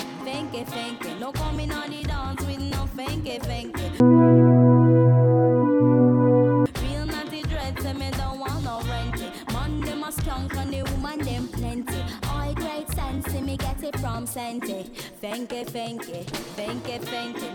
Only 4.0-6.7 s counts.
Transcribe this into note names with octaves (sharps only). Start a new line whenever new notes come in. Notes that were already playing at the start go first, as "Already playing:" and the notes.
Already playing: B2 B3 E4 B4
E4
B2
B3
B4
E4
B2
B3
B4
D4
B2
B3
B4
D4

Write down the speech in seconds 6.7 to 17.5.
Real naughty dread, say me don't want no renty. Man, them a strong and the woman them plenty. All great sense, see me get it from Sente. Fanky, fanky, fanky, fanky.